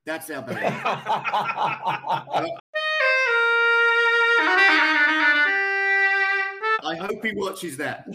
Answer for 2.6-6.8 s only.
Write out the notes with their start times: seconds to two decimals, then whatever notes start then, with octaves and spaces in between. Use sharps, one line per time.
2.75 D#5
3.01 C5
3.26 A#4
4.40 D#4
4.48 F#4
4.56 G4
4.69 D#4
4.77 D4
4.81 D#4
4.95 D4
5.08 D#4
5.21 D4
5.33 D4
5.46 G4
6.62 A4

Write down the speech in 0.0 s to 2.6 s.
That's how bad. It was.